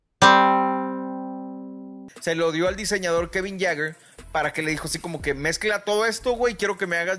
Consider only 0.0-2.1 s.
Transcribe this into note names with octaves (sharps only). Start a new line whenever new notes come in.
G3 C4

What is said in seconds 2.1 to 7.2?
Se lo dio al diseñador Kevin Jagger para que le dijo así como que mezcla todo esto, güey, quiero que me hagas